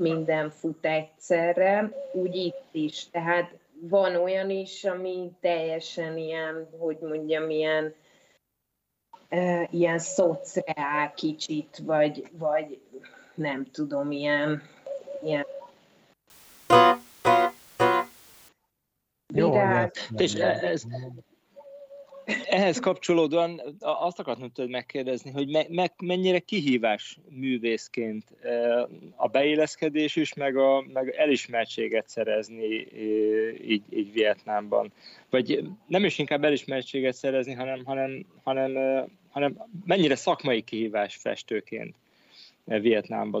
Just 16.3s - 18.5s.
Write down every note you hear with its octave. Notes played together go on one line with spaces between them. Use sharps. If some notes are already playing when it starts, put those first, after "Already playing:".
F#3 B3 F4
F#3 B3 F4
F#3 B3 F4